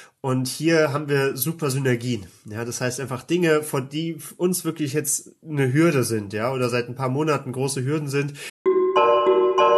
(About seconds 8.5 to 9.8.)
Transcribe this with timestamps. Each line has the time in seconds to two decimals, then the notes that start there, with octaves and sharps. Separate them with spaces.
8.66 F#4
8.96 A#4 D5 A5 C6
9.27 F#4
9.58 A#4 D5 A5 C6